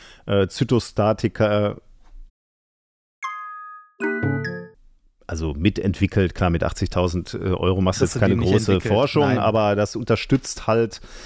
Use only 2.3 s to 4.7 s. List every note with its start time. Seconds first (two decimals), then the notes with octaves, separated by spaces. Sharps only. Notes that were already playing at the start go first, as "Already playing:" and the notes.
3.23 C6 D#6 G#6 C7
4.00 A#3 D#4 G4 F#6 B6 D#7
4.23 G#2 C#3 C#4 A4
4.44 F3 G#6 A6